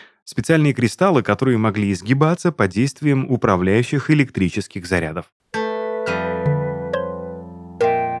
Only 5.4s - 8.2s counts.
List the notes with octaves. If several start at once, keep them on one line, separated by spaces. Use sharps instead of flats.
A3 B4 G6
F2 G3 A#5 F6 D#7
D3
C5 C#5 C6
A#2 A#4 D#5 E5 G5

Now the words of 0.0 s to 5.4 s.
специальные кристаллы, которые могли изгибаться под действием управляющих электрических зарядов.